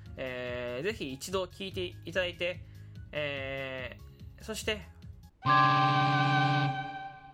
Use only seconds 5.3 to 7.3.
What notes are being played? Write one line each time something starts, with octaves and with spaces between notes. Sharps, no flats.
C#3 D4 G5 C6 D6 G#6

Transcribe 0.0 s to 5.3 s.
えー、ぜひ一度聞いていただいて、えー、そして